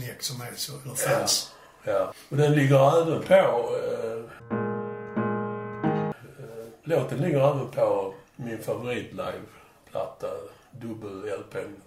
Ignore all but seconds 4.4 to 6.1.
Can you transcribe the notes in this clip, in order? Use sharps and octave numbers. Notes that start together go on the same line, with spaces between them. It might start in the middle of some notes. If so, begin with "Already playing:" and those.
Already playing: A#2
A#2 G#3
A#2 G#3
D#3 G#3